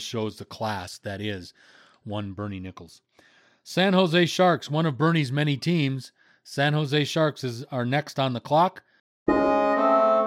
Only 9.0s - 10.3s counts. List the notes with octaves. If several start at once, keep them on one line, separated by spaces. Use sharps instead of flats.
G#3 C#4 D#5
A3 C4